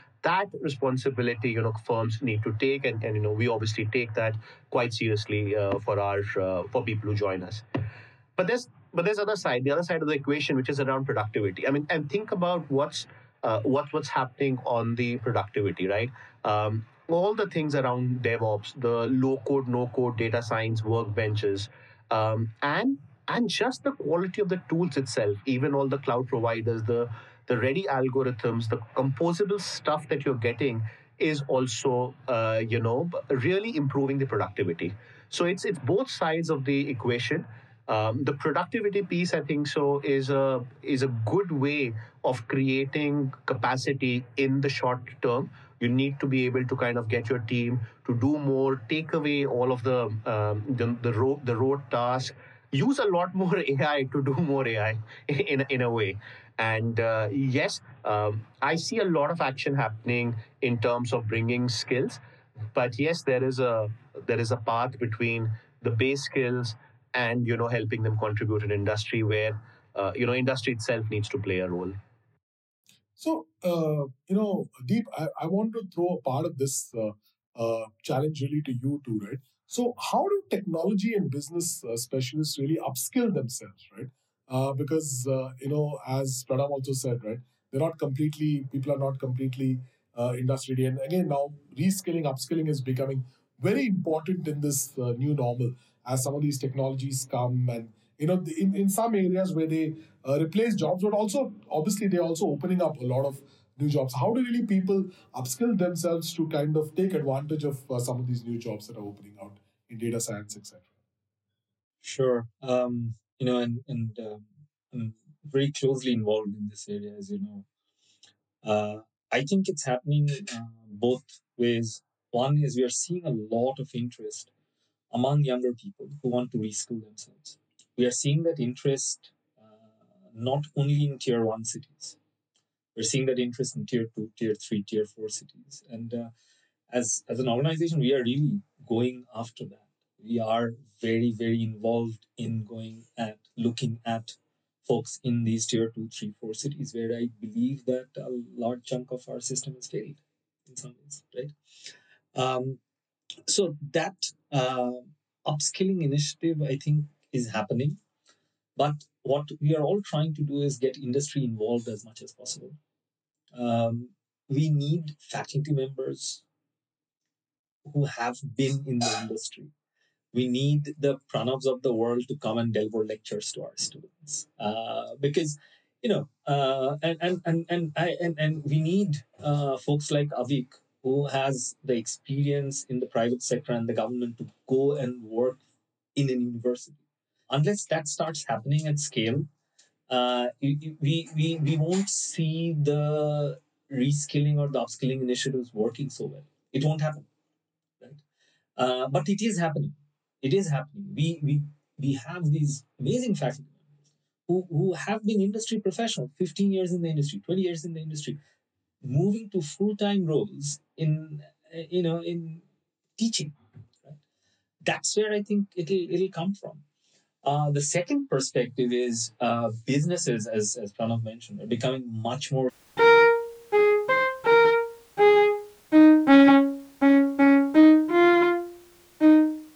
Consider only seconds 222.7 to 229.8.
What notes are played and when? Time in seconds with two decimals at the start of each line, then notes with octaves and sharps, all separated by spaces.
222.99 A#4
223.73 G#4
224.09 C5
224.46 A#4
225.18 G#4
225.93 D#4
226.28 C#4
227.02 C#4
227.39 C#4
227.75 D#4
228.11 F4
229.21 D#4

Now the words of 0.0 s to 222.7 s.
that responsibility you know firms need to take. And, and you know we obviously take that quite seriously uh, for our uh, for people who join us but there's but there's other side the other side of the equation which is around productivity i mean and think about what's uh, what what's happening on the productivity right um, all the things around devops the low code no code data science workbenches um, and and just the quality of the tools itself even all the cloud providers the the ready algorithms, the composable stuff that you're getting is also, uh, you know, really improving the productivity. So it's it's both sides of the equation. Um, the productivity piece, I think, so is a is a good way of creating capacity in the short term. You need to be able to kind of get your team to do more, take away all of the um, the the road the road task, use a lot more AI to do more AI in in a way. And uh, yes, um, I see a lot of action happening in terms of bringing skills. But yes, there is a there is a path between the base skills and you know helping them contribute in industry where uh, you know industry itself needs to play a role. So uh, you know, Deep, I, I, want to throw a part of this uh, uh, challenge really to you too, right? So how do technology and business uh, specialists really upskill themselves, right? uh, because you know as Pranav also said right they're not completely people are not completely industry and again now reskilling upskilling is becoming very important in this new normal as some of these technologies come and you know in, in some areas where they uh, replace jobs but also obviously they're also opening up a lot of new jobs how do really people upskill themselves to kind of take advantage of uh, some of these new jobs that are opening out in data science etc sure um, you know, and, and um, I'm very closely involved in this area, as you know. Uh, I think it's happening uh, both ways. One is we are seeing a lot of interest among younger people who want to reskill themselves. We are seeing that interest uh, not only in tier one cities, we're seeing that interest in tier two, tier three, tier four cities. And uh, as, as an organization, we are really going after that we are very, very involved in going at looking at folks in these tier two, three, four cities where I believe that a large chunk of our system has failed in some ways, right? Um, so that uh, upskilling initiative, I think, is happening. But what we are all trying to do is get industry involved as much as possible. Um, we need faculty members who have been in the industry we need the pranavs of the world to come and deliver lectures to our students uh, because you know uh, and, and and and I, and and we need uh, folks like Avik who has the experience in the private sector and the government to go and work in an university. Unless that starts happening at scale uh, we, we we won't see the reskilling or the upskilling initiatives working so well. It won't happen right? Uh, but it is happening. It is happening. We we we have these amazing faculty who, who have been industry professional, 15 years in the industry, 20 years in the industry, moving to full-time roles in you know in teaching. Right? That's where I think it'll it'll come from. Uh, the second perspective is uh, businesses, as, as Pranav mentioned, are becoming much more